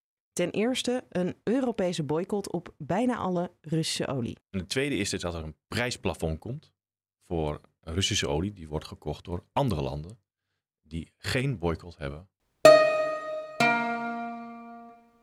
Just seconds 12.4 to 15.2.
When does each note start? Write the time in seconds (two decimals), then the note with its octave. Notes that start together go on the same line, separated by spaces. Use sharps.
12.65 D#5
13.60 A#3